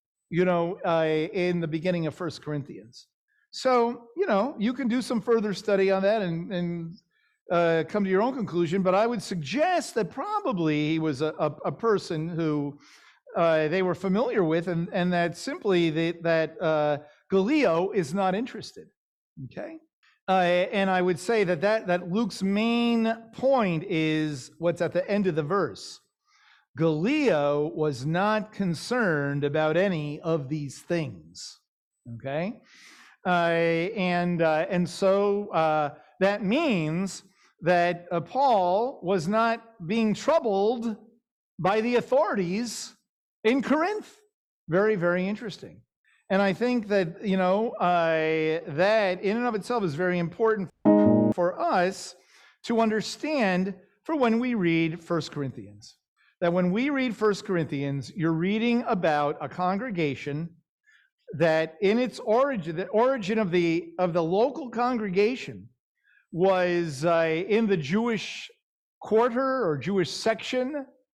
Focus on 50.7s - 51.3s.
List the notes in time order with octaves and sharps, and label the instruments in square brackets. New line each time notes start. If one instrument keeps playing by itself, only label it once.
[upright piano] G#3 D#4
A#2